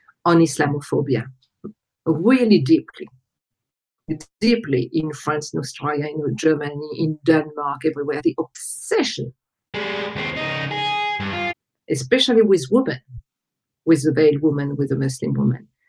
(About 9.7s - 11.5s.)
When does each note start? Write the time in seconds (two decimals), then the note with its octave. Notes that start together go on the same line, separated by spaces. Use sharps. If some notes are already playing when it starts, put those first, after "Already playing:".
9.74 G3 G#3
10.16 D#2 C4
10.37 C#3 D#4
10.71 G#4
11.20 G2
11.33 F4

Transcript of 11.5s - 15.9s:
especially with women, with the veiled woman, with the Muslim woman,